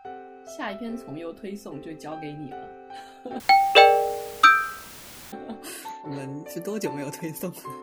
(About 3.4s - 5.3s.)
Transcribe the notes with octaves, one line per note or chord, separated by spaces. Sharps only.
G5
G#4 A#4 D5 D#5 G5
D#6 E6 G6 D7